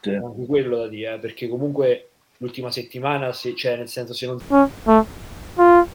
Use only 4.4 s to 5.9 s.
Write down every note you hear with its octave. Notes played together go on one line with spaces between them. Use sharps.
C#4
A3
F4